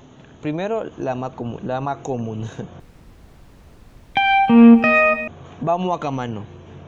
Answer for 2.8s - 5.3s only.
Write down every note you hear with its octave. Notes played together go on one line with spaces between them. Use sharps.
G5
A#3
D#5